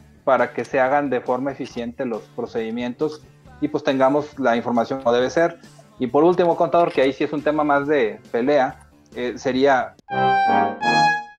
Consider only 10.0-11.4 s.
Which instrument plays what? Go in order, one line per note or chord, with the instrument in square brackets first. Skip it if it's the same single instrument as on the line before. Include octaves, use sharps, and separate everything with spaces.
[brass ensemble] C2 C3 G3 C4 G5
G#2 G3 A#3 C#4
F2 D#3 A#3 G#5